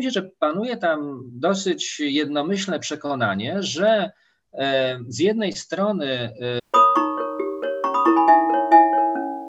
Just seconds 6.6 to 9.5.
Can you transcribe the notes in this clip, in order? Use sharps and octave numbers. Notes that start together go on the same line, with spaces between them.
A#4 C#5 B5 D#6
D#4 A#5 C#6
A#4 C#5
G4
A#4 C#5
C#4 A#5 C#6
B5 D#6
E4 A#4 A#5 C#6
G#5 B5
D#4 E5 G#5
A#4 C#5
E4 E5 G#5
A#4 C#5
C#4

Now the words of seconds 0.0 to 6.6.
się, że panuje tam dosyć jednomyślne przekonanie, że z jednej strony